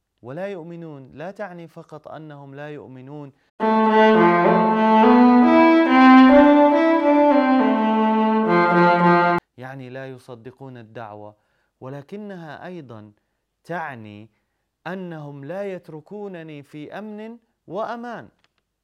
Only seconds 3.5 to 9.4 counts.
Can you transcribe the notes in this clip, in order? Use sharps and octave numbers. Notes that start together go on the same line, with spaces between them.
A3
A3
F3
A3
A3
B3
E4
C4
D4
E4
D4
C4
A3
F3
F3
F3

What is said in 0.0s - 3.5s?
ولا يؤمنون لا تعني فقط أنهم لا يؤمنون